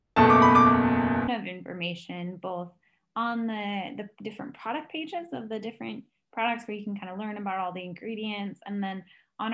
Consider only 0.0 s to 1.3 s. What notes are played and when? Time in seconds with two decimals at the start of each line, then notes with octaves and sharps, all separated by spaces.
0.16 F#1 E2 B2 A3 A5
0.30 D6
0.42 B5
0.55 D6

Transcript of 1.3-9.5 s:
of information both on the the different product pages of the different products where you can kind of learn about all the ingredients. And then on